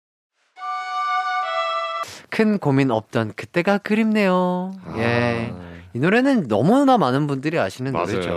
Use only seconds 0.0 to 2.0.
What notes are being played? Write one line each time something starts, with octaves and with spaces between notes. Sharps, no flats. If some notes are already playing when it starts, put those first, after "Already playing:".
F#5 D6
E5